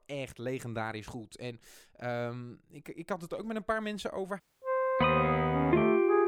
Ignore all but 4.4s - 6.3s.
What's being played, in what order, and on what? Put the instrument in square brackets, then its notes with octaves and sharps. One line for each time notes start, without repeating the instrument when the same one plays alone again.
[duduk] C5
[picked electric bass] D#2 [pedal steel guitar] B3 B5 D#6
[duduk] C#4
[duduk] A3 [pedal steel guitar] F4 G4
[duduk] G#4